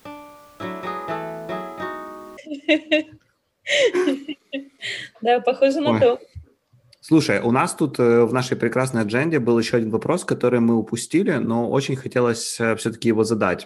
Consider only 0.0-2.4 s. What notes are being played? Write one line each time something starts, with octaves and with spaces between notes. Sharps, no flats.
D4
F#3 A3 D4 E4
F#3 G#3 B3 G#4
E3 A3 A4
F#3 E4 G#4
G#3 D#4 F#4